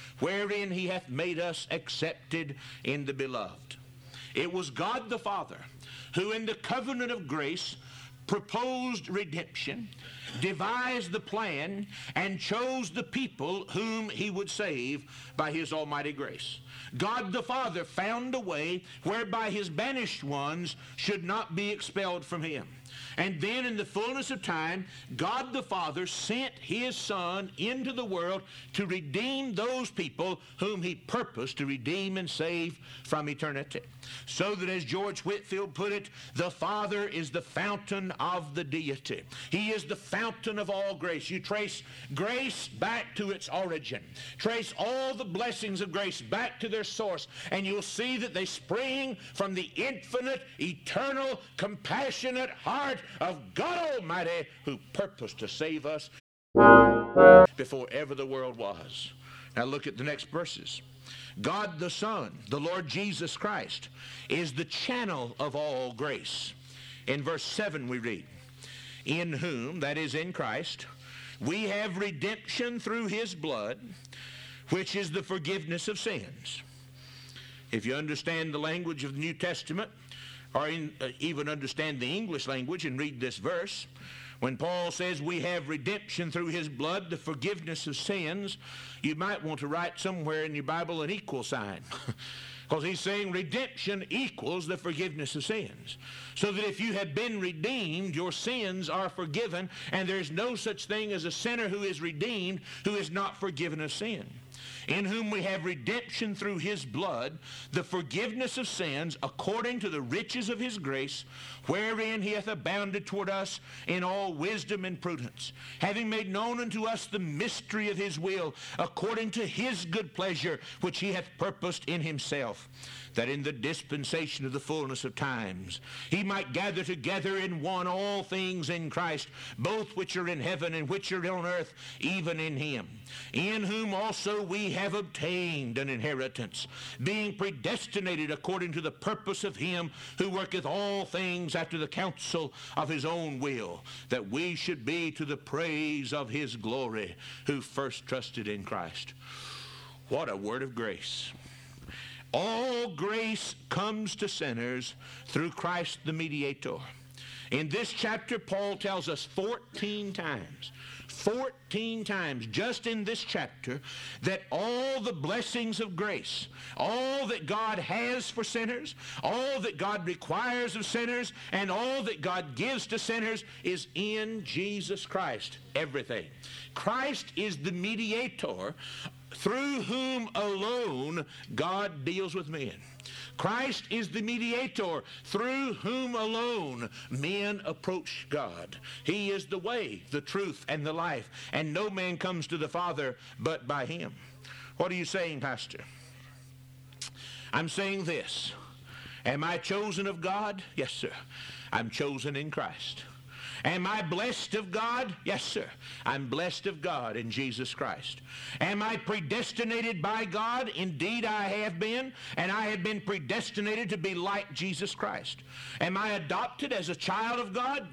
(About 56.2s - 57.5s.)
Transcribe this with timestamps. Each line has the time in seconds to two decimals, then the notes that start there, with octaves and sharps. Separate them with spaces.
56.55 C2 A#2 G#3
57.16 D#2 C#3 F#3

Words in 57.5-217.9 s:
before ever the world was. Now look at the next verses. God the Son, the Lord Jesus Christ, is the channel of all grace. In verse 7 we read, In whom, that is in Christ, we have redemption through his blood, which is the forgiveness of sins. If you understand the language of the New Testament, or in, uh, even understand the English language and read this verse, when Paul says we have redemption through his blood, the forgiveness of sins, you might want to write somewhere in your Bible an equal sign. Because he's saying redemption equals the forgiveness of sins. So that if you have been redeemed, your sins are forgiven, and there's no such thing as a sinner who is redeemed who is not forgiven of sin in whom we have redemption through his blood, the forgiveness of sins according to the riches of his grace, wherein he hath abounded toward us in all wisdom and prudence, having made known unto us the mystery of his will, according to his good pleasure, which he hath purposed in himself that in the dispensation of the fullness of times he might gather together in one all things in Christ, both which are in heaven and which are on earth, even in him, in whom also we have obtained an inheritance, being predestinated according to the purpose of him who worketh all things after the counsel of his own will, that we should be to the praise of his glory, who first trusted in Christ. What a word of grace. All grace comes to sinners through Christ the mediator. In this chapter, Paul tells us 14 times 14 times just in this chapter that all the blessings of grace, all that God has for sinners, all that God requires of sinners, and all that God gives to sinners is in Jesus Christ. Everything. Christ is the mediator through whom alone God deals with men. Christ is the mediator through whom alone men approach God. He is the way, the truth, and the life, and no man comes to the Father but by him. What are you saying, Pastor? I'm saying this. Am I chosen of God? Yes, sir. I'm chosen in Christ. Am I blessed of God? Yes, sir. I'm blessed of God in Jesus Christ. Am I predestinated by God? Indeed, I have been, and I have been predestinated to be like Jesus Christ. Am I adopted as a child of God?